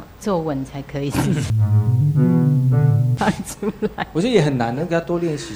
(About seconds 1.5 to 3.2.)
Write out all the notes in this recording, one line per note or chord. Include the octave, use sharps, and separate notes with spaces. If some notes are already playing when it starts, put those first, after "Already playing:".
Already playing: A2
G#2
B2
D3
B2 D3
F3
E3
D3
C3
B2 D3
B2
A2
B2